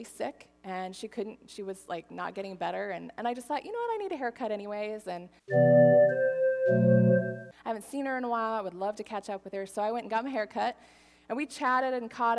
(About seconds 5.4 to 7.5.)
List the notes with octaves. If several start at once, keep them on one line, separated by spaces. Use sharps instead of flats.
C3 E3 B3 D5
C5
B2 F#3 A3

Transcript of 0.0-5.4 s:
sick and she couldn't, she was like not getting better. And, and I just thought, you know what, I need a haircut anyways. And